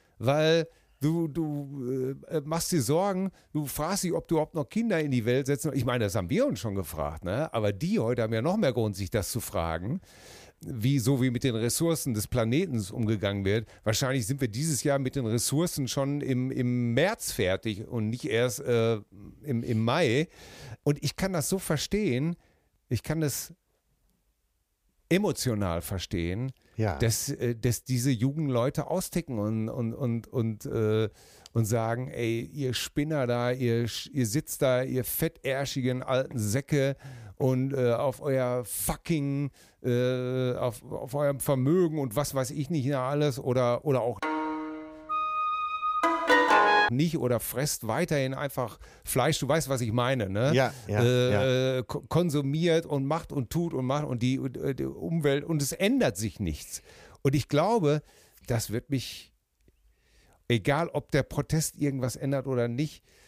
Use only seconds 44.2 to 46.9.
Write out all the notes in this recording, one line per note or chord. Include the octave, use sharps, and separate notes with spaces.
D#3
D#6
E4
D4 B4 A#5
F#3 G#3 A#3 A5
G#5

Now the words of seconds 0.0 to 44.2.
weil du, du äh, machst dir Sorgen, du fragst dich, ob du überhaupt noch Kinder in die Welt setzen. Ich meine, das haben wir uns schon gefragt, ne? aber die heute haben ja noch mehr Grund, sich das zu fragen, wie so wie mit den Ressourcen des Planeten umgegangen wird. Wahrscheinlich sind wir dieses Jahr mit den Ressourcen schon im, im März fertig und nicht erst äh, im, im Mai. Und ich kann das so verstehen, ich kann das emotional verstehen, Ja. dass, äh, dass diese jungen Leute austicken und, und, und, und, äh, und sagen, ey, ihr Spinner da, ihr, ihr sitzt da, ihr fettärschigen alten Säcke und äh, auf euer fucking, äh, auf, auf eurem Vermögen und was weiß ich nicht mehr alles oder, oder auch